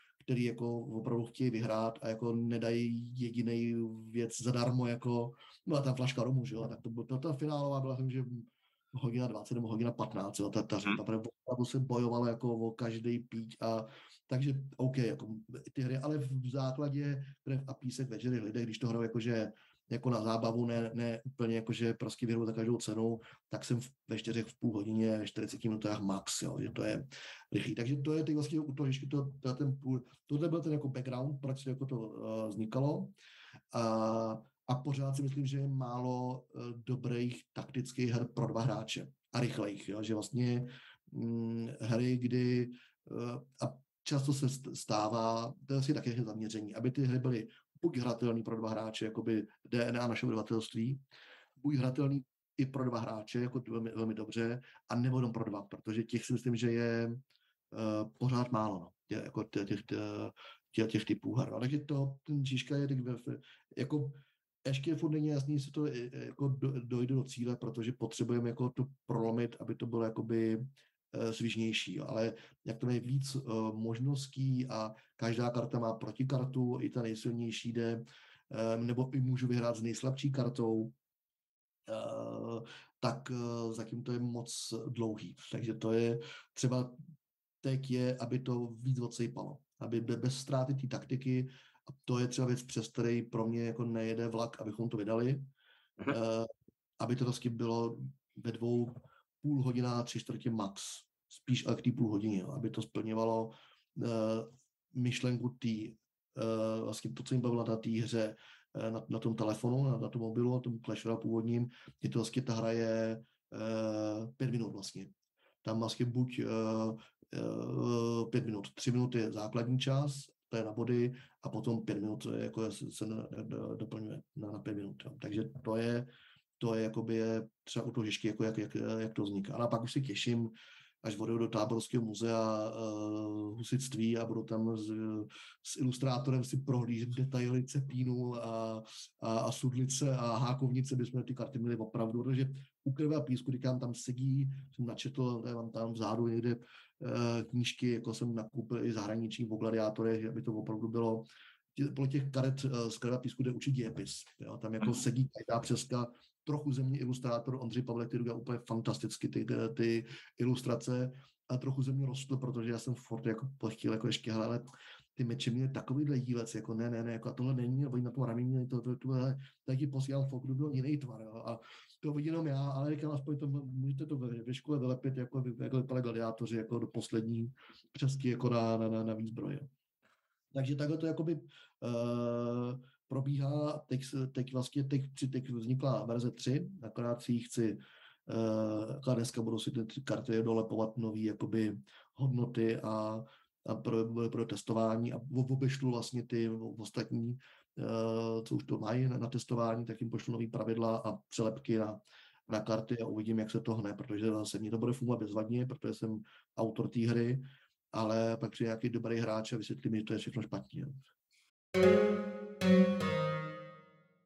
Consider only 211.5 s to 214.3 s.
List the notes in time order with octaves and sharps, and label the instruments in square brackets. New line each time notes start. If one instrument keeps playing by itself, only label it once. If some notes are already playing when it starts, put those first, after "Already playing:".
[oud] F#3
G#3
F#3
D#3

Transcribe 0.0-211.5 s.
který jako opravdu chtějí vyhrát a jako nedají jediný věc zadarmo, jako, no a ta flaška romu, že jo, tak to, to ta finálová byla, že hodina 20 nebo hodina 15, jo, ta, ta hmm. opravdu se bojovalo jako o každý píč a takže OK, jako ty hry, ale v základě krev a písek večery lidé, když to hrajou jakože jako na zábavu, ne, ne úplně jako, že prostě vyhrou za každou cenu, tak jsem ve čtyřech v půl hodině, ve 40 minutách max, jo, že to je rychlý. Takže to je ty vlastně u toho, že to, to, ten půl, tohle byl ten jako background, proč jako to uh, vznikalo. A, a pořád si myslím, že je málo uh, dobrých taktických her pro dva hráče a rychlejch, jo, že vlastně hm, hry, kdy uh, a často se stává, to je asi také zaměření, aby ty hry byly buď hratelný pro dva hráče, jako by DNA našeho obyvatelství, buď hratelný i pro dva hráče, jako velmi, velmi dobře, a nebo jenom pro dva, protože těch si myslím, že je uh, pořád málo, no, tě, jako těch, těch, těch, těch typů her. No. Takže to, ten Žižka je jako ještě furt není jasný, jestli to jako dojde do cíle, protože potřebujeme jako to prolomit, aby to bylo jakoby Eh, svižnější, ale jak to je víc možností a každá karta má protikartu, i ta nejsilnější jde, nebo i můžu vyhrát s nejslabší kartou, tak zatím to je moc dlouhý. Takže to je třeba teď je, aby to víc odsejpalo, aby bez ztráty té taktiky, a to je třeba věc, přes který pro mě jako nejede vlak, abychom to vydali, uh, aby to vlastně bylo ve dvou půl hodina, tři čtvrtě max, spíš ale k té půl hodině, aby to splňovalo uh, myšlenku té, uh, vlastně to, co jim bavilo na té hře, na, na tom telefonu, na, na tom mobilu, na tom Clash původním, je to vlastně ta hra je uh, pět minut vlastně. Tam vlastně buď uh, uh, pět minut, tři minuty je základní čas, to je na body, a potom pět minut jako se, doplňuje na, na pět minut. Jo. Takže to je to je jakoby je třeba u toho Žižky, jako jak, jak, jak to vzniká. A pak už se těším, až vodou do Táborského muzea uh, husitství a budu tam s, s ilustrátorem si prohlížet detaily cepínu a, a, a sudlice a hákovnice, bychom ty karty měli opravdu, protože u krve a písku, říkám, tam sedí, jsem načetl, mám tam vzadu někde knížky, jako jsem nakoupil i zahraniční v gladiátorech, aby to opravdu bylo podle těch karet z krve a písku jde učit dějepis. Jo? Tam jako sedí každá přeska trochu země ilustrátor Ondřej Pavlek, který udělal úplně fantasticky ty, ty ilustrace a trochu ze mě rostl, protože já jsem furt jako chtěl jako ještě, ale ty meče měly takovýhle jílec, jako ne, ne, ne, jako a tohle není, nebo na tom rameni to, to, to, to tak ti posílám fok, byl jiný tvar, jo, a to vidím jenom já, ale říkám, aspoň to, můžete to ve, ve škole vylepit, jako, jako vypadali gladiátoři, jako do poslední přesky, jako na, na, na, na výzbroje. Takže takhle to jakoby uh, probíhá, teď, teď vlastně teď, teď vznikla verze 3, akorát si ji chci uh, dneska budou si ty karty dolepovat nový jakoby hodnoty a, a pro, pro testování a obešlu vlastně ty ostatní, uh, co už to mají na, na testování, tak jim pošlu nový pravidla a přelepky na, na karty a uvidím, jak se to hne, protože zase mě to bude fungovat bezvadně, protože jsem autor té hry, ale pak přijde nějaký dobrý hráč a vysvětlí mi, že to je všechno špatně.